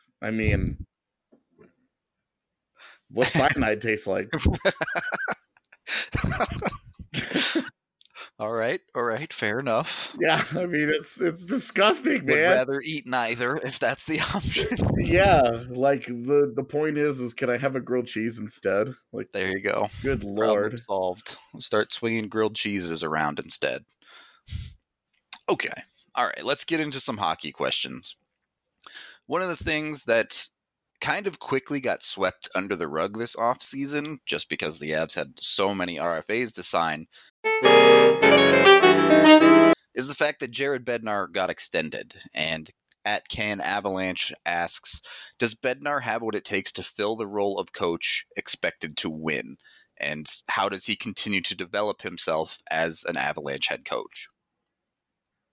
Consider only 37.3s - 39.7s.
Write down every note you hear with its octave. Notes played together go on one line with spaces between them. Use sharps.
A4
C3 D#3 G3 A#3 G#4
F#2 C#3 E3 G#3 A4
D5
C#5
C5
G4
G2 E3 A3 F#4
E4
D#4
D#4
G2 E3 G#3 E4